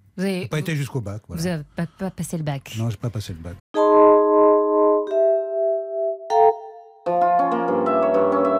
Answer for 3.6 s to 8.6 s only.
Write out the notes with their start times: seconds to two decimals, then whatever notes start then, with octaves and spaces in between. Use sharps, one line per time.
3.74 D#4 G#4 D#5 A5 B5 C6
5.07 G4 E5
6.30 A4 F5 G5 A#5
7.06 F3
7.21 F4
7.39 C#4
7.52 A#3
7.68 G2
7.86 E5
8.02 C#5
8.14 G2
8.32 C#4
8.45 E5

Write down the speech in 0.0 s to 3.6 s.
Vous avez, J'ai pas été jusqu'au bac. Voilà. vous avez pas, pas passé le bac Non, j'ai pas passé le bac.